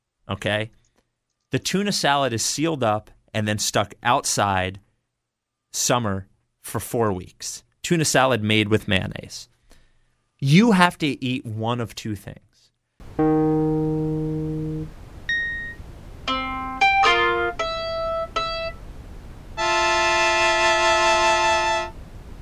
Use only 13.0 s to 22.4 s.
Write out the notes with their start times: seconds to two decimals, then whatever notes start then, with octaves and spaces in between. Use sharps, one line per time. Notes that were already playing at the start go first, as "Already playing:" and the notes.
13.19 D#3
15.29 A#6
16.28 C4
16.81 G5
17.03 F4 A#4 D#6 E6
17.59 E5
18.36 E5
19.59 F4 E5 A5